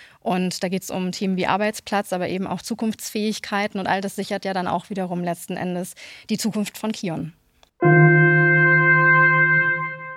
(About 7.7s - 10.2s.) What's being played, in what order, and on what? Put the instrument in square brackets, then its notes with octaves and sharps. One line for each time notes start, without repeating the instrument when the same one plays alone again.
[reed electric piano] D#3 F4 [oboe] C5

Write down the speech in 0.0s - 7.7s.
Und da geht es um Themen wie Arbeitsplatz, aber eben auch Zukunftsfähigkeiten. Und all das sichert ja dann auch wiederum letzten Endes die Zukunft von Kion.